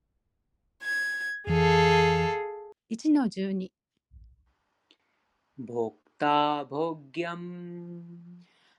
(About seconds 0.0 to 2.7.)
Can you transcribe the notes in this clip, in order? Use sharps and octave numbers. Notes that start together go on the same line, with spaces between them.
G#6
F2 E3 G#4 A4 F5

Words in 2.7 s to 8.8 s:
1-12。ボクタ・ボギャン。